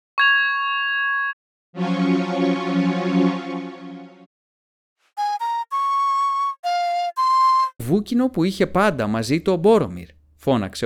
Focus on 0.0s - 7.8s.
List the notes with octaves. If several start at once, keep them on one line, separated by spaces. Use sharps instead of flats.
C#6 G#6 F7
F3 F#3 C#4 F4 C#5
G#5
A#5
C#6
F5
C6